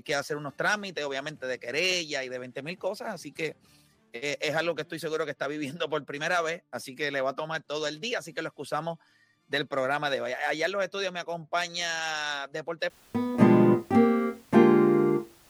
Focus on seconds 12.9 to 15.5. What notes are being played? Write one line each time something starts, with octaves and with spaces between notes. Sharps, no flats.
B3
B2 D3 F3 G3 G#3 B3
A#3 C4 G4
D3 G#3 A#3 F4 G4 G#4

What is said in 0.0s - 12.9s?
que hacer unos trámites, obviamente, de querella y de 20 mil cosas, así que eh, es algo que estoy seguro que está viviendo por primera vez, así que le va a tomar todo el día, así que lo excusamos del programa de hoy. Allá en los estudios me acompaña Deporte